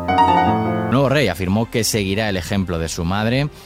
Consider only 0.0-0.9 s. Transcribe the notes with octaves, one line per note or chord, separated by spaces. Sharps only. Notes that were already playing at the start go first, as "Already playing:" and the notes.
Already playing: F2
F#2 F#5
A#5
F3 A5
F#5
A2
F3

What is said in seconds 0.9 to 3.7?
nuevo rey afirmó que seguirá el ejemplo de su madre,